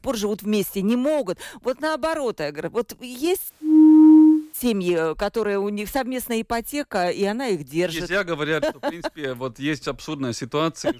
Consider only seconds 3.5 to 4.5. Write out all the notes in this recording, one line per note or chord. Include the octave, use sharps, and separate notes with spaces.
D#4